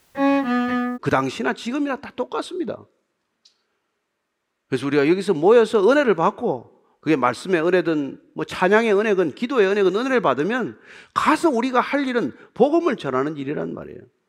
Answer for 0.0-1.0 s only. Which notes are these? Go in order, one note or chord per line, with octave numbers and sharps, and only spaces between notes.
C#4
B3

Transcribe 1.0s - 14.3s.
그 당시나 지금이나 다 똑같습니다. 그래서 우리가 여기서 모여서 은혜를 받고 그게 말씀의 은혜든 뭐 찬양의 은혜든 기도의 은혜든 은혜를 받으면 가서 우리가 할 일은 복음을 전하는 일이란 말이에요.